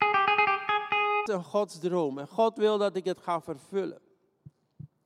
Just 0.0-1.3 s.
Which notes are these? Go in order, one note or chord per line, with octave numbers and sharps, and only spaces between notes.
G#4
G4
G#4
G#4
G4
G#4
G#4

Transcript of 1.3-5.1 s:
een Godsdroom. En God wil dat ik het ga vervullen.